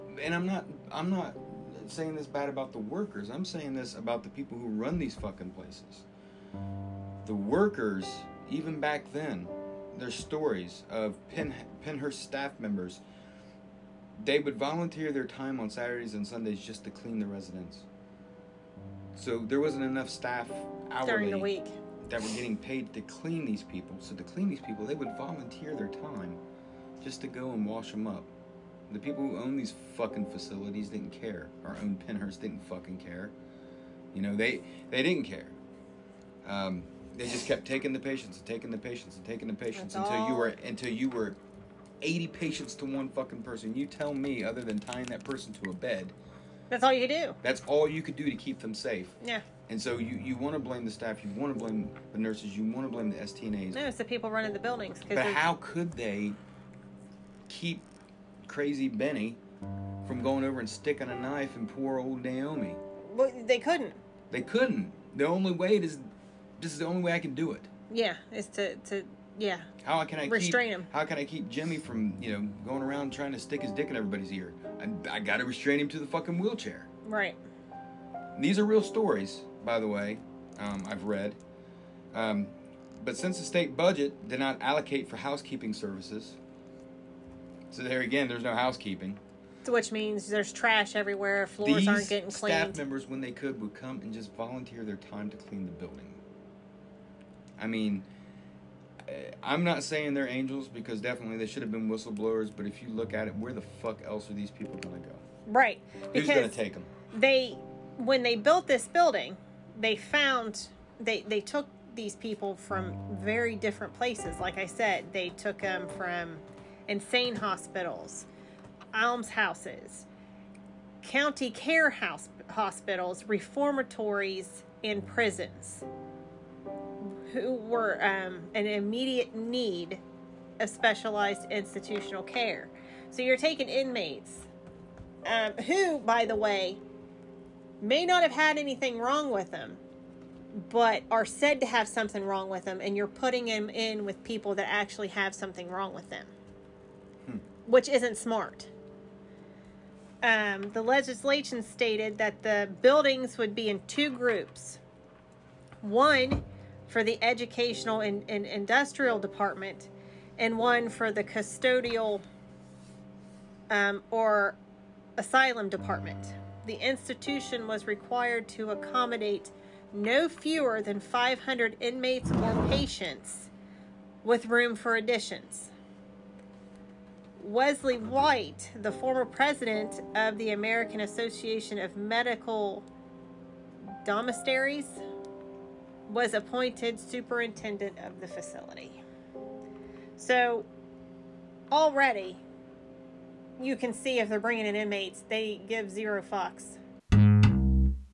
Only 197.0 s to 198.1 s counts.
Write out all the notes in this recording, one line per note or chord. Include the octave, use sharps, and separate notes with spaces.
G#2
C2